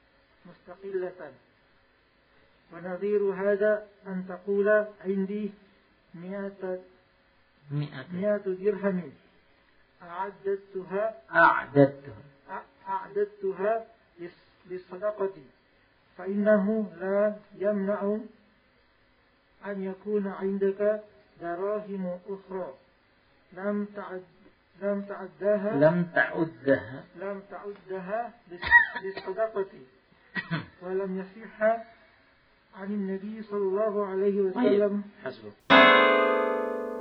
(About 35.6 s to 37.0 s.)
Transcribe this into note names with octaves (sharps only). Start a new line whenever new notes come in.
A3 B3 D4 G#4 C5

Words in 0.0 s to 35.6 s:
مستقلة ونظير هذا أن تقول عندي مئة. مئة درهم أعددتها. أعددتها للص- للصدقة فإنه لا يمنع أن يكون عندك دراهم أخرى لم تعد لم تعدها Lam ta'uddaha. لم تعدها للص- للصدقة ولم يصح عن النبي صلى الله عليه وسلم Hasbuk.